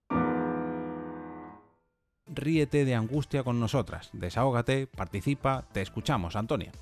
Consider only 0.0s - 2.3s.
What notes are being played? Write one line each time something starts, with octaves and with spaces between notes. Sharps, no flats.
E2 G#2 F3 B3 A#4 D6